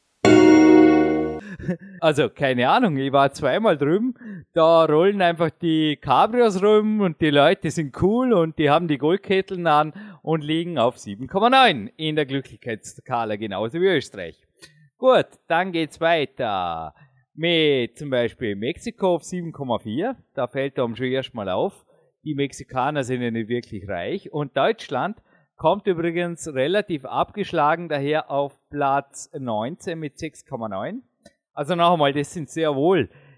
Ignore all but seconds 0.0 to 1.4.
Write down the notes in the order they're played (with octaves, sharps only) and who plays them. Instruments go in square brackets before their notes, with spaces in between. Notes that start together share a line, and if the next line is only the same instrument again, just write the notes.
[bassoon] D#2 [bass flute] D#4 [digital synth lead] F#4 [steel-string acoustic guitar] F5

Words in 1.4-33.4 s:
Also keine Ahnung, ich war zweimal drüben, da rollen einfach die Cabrios rum und die Leute sind cool und die haben die Goldketteln an und liegen auf 7,9 in der Glücklichkeitsskala, genauso wie Österreich. Gut, dann geht's weiter mit zum Beispiel Mexiko auf 7,4. Da fällt einem schon erstmal auf. Die Mexikaner sind ja nicht wirklich reich. Und Deutschland kommt übrigens relativ abgeschlagen daher auf Platz 19 mit 6,9. Also noch einmal, das sind sehr wohl